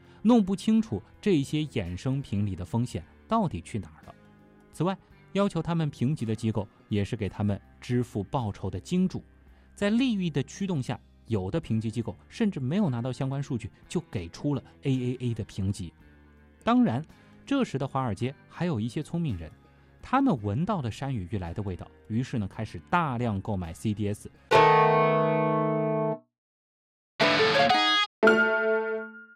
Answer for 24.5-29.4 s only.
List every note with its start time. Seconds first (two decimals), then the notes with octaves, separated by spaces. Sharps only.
24.51 D#3 F3 A3 B3
27.21 D#2 A2 D4 B4 E5
27.39 A4
27.55 C#5 F5
27.70 D#4 G#4 F#5
28.23 A3 F6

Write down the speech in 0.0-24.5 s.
弄不清楚这些衍生品里的风险到底去哪儿了。此外，要求他们评级的机构也是给他们支付报酬的金主，在利益的驱动下，有的评级机构甚至没有拿到相关数据就给出了 AAA 的评级。当然，这时的华尔街还有一些聪明人，他们闻到了山雨欲来的味道，于是呢开始大量购买 CDS。